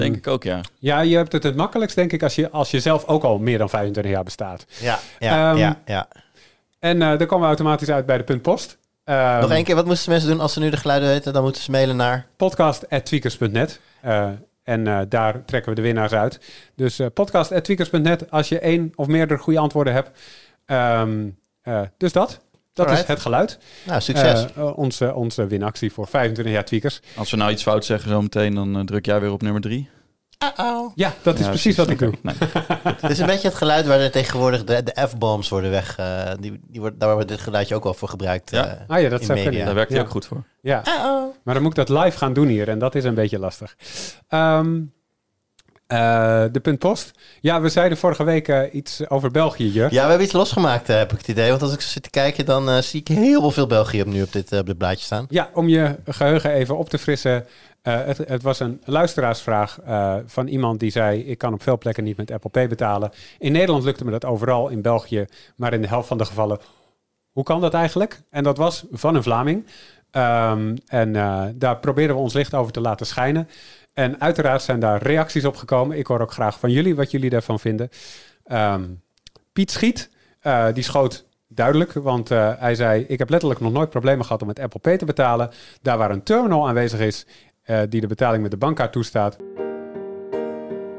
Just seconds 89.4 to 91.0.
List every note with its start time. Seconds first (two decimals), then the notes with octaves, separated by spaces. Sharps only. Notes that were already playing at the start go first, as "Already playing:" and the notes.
Already playing: G3 A#3
89.56 A#3 D#4 G4 A#4
89.95 G3
90.32 A#3 D#4 G4 A#4
90.70 G3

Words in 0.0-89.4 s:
Denk ik ook, ja. Ja, je hebt het het makkelijkst, denk ik, als je, als je zelf ook al meer dan 25 jaar bestaat. Ja, ja, um, ja. ja. En uh, dan komen we automatisch uit bij de punt post. Um, Nog één keer, wat moesten mensen doen als ze nu de geluiden weten? Dan moeten ze mailen naar... podcast.tweakers.net. Uh, en uh, daar trekken we de winnaars uit. Dus uh, podcast.tweakers.net als je één of meerdere goede antwoorden hebt. Um, dus dat. Dat Alright. is het geluid. Nou, succes. Uh, onze, onze winactie voor 25 jaar tweakers. Als we nou iets fout zeggen zo meteen, dan uh, druk jij weer op nummer 3. Uh-oh. Ja, dat is ja, precies wat ik doe. Nee. Het is een beetje het geluid waar er tegenwoordig de, de F-bombs worden weg. Uh, die, die wordt, daar wordt dit geluidje ook wel voor gebruikt. Ja, ah, ja dat zou kunnen. Daar werkt hij ja. ook goed voor. Ja, Uh-oh. maar dan moet ik dat live gaan doen hier en dat is een beetje lastig. Um, uh, de punt post. Ja, we zeiden vorige week uh, iets over België, Jur. Ja, we hebben iets losgemaakt, uh, heb ik het idee. Want als ik zit te kijken, dan zie ik heel veel België op nu op dit, op dit blaadje staan. Ja, om je geheugen even op te frissen. Het, het, was een luisteraarsvraag van iemand die zei... ik kan op veel plekken niet met Apple Pay betalen. In Nederland lukte me dat overal, in België... maar in de helft van de gevallen... hoe kan dat eigenlijk? En dat was van een Vlaming. Um, en daar proberen we ons licht over te laten schijnen... En uiteraard zijn daar reacties op gekomen. Ik hoor ook graag van jullie wat jullie daarvan vinden. Um, Piet Schiet, uh, die schoot duidelijk, want uh, hij zei... ik heb letterlijk nog nooit problemen gehad om met Apple Pay te betalen. Daar waar een terminal aanwezig is... Uh, die de betaling met de bankkaart toestaat.